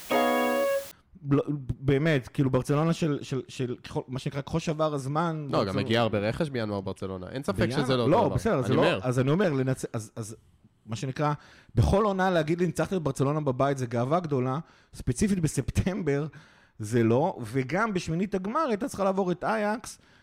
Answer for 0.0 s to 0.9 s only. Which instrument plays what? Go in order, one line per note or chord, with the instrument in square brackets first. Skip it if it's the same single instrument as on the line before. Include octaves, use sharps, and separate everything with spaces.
[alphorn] B3 [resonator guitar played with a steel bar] D#4 G#4 F5 [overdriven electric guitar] C#5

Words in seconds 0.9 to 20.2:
לא, באמת, כאילו ברצלונה של, של, של ככל- מה שנקרא, ככל שעבר הזמן. לא, גם ברצלונה- הגיע הרבה רכש בינואר ברצלונה. אין ספק בינואר? שזה לא לא. בסדר, לא, אז אני אומר, לנצ... אז, אז מה שנקרא, בכל עונה להגיד לי, ניצחת את ברצלונה בבית זה גאווה גדולה, ספציפית בספטמבר זה לא, וגם בשמינית הגמר הייתה צריכה לעבור את אייקס,